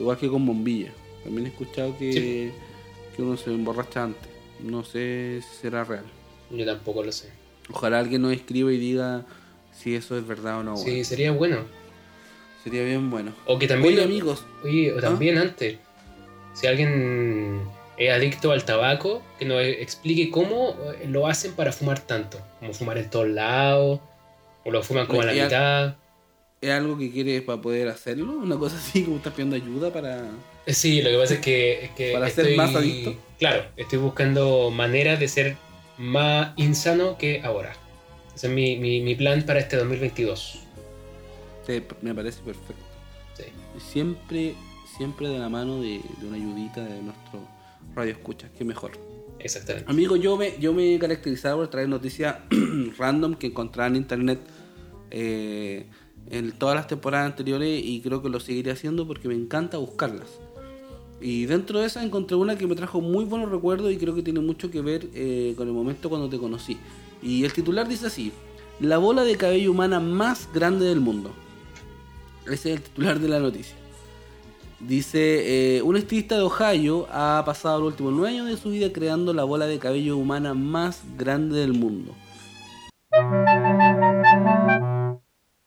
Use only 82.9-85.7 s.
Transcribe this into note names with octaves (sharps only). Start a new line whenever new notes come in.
B2 D#5
G3
B2 A5
G3 A5
B2 A5
G3
A#5
B2
A5
G3
A3 A5
B2
G5
B2